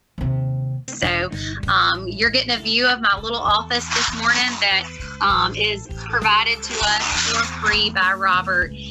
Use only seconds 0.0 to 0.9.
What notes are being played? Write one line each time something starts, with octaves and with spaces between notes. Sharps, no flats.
D#2 C3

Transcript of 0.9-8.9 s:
So um, you're getting a view of my little office this morning that um, is provided to us for free by Robert.